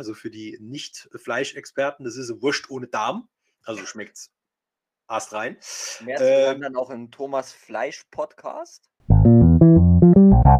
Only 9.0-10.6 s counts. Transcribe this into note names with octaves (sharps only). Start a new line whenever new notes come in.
G#1
A#2
E2
E3
F2
F3
G3
A#1
C2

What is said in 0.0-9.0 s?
Also für die Nicht-Fleischexperten, das ist eine Wurst ohne Darm. Also schmeckt's Ast rein. Mehr Ähm, dann auch im Thomas Fleisch Podcast.